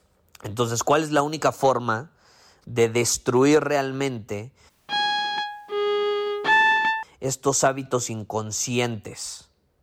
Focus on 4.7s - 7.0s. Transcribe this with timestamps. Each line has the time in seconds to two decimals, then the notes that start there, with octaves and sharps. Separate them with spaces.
4.90 G#5
5.70 G#4
6.45 A5